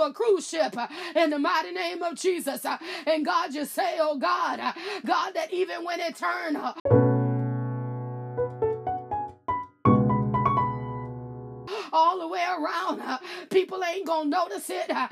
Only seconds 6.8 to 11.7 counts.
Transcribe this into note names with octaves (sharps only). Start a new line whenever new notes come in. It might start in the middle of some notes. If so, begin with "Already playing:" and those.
C#5
B2 A3 C#4 B4
B4
A4
F#5
G#5
B5
C#2 B2 G#3 B3 C#6
B5
B5
C#6
B5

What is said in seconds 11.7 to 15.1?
all the way around, people ain't gonna notice it